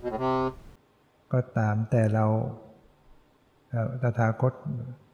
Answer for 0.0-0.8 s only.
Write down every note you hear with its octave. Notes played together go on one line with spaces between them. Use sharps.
B2
A2
C3